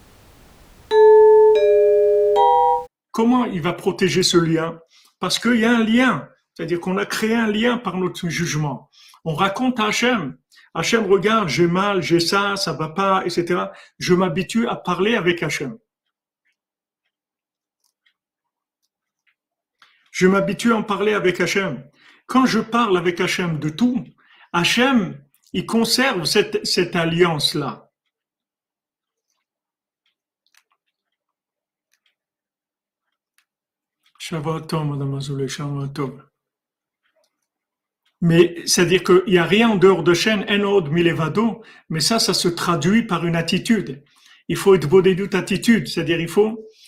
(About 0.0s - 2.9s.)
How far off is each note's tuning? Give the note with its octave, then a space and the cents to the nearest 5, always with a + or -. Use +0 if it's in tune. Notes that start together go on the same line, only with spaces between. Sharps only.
A4 -40 A5 +20
G#4 +0 D5 +30
B4 +0 G5 +35 A#5 +30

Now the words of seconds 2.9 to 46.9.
Comment il va protéger ce lien? Parce qu'il y a un lien. C'est-à-dire qu'on a créé un lien par notre jugement. On raconte à Hachem. Hachem regarde, j'ai mal, j'ai ça, ça va pas, etc. Je m'habitue à parler avec Hachem. Je m'habitue à en parler avec Hachem. Quand je parle avec Hachem de tout, Hachem, il conserve cette, alliance-là. Mais c'est-à-dire qu'il n'y a rien en dehors de chaîne, en milevado, mais ça, ça se traduit par une attitude. Il faut être doute attitude, c'est-à-dire il faut,